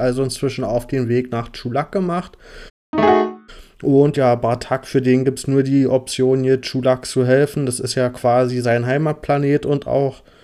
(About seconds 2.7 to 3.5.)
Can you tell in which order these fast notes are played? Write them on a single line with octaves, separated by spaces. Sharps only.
D#4 A3 G#4 F#4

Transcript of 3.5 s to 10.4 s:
Und ja, Bartak, für den gibt es nur die Option, hier Chulak zu helfen. Das ist ja quasi sein Heimatplanet und auch